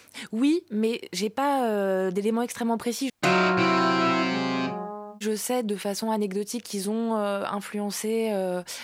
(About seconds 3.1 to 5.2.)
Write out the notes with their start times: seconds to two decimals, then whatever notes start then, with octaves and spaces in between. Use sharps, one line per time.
3.23 F#3 D#4 F4 E5
3.57 C3 C4 E4
4.31 G#3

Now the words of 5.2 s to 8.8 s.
Je sais de façon anecdotique qu'ils ont euh, influencé euh,